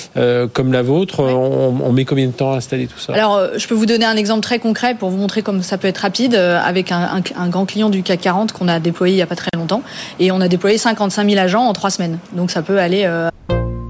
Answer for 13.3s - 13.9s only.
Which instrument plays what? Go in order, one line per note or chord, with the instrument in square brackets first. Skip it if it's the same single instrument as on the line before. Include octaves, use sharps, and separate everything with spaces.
[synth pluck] A#1 A#2 F3 C5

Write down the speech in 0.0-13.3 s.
euh, comme la vôtre, ouais. on, on, met combien de temps à installer tout ça? Alors, je peux vous donner un exemple très concret pour vous montrer comme ça peut être rapide avec un, un, un, grand client du CAC 40 qu'on a déployé il y a pas très longtemps et on a déployé 55 000 agents en trois semaines. Donc ça peut aller,